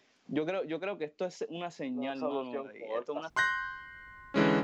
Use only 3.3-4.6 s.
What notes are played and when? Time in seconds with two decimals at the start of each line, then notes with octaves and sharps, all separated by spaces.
3.36 C6 F#6 G6 A#6
4.34 D3 E3 G#3 C#4